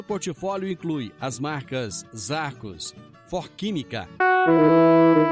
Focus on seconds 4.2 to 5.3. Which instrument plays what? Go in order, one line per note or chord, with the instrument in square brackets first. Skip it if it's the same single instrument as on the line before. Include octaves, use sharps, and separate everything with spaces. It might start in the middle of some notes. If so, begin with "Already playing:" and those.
Already playing: [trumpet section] F#4
[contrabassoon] E3 [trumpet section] E4
[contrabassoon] D#3
E3
D#3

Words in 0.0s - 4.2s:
portfólio inclui as marcas Zarcos, Forquímica,